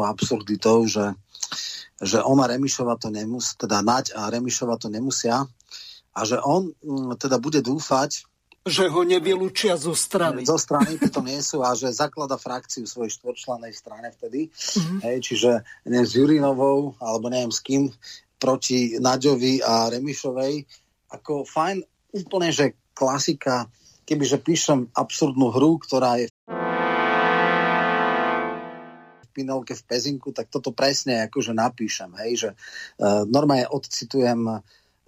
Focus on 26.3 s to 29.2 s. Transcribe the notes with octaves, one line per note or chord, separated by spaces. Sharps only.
F2 E3 F3 A3 B3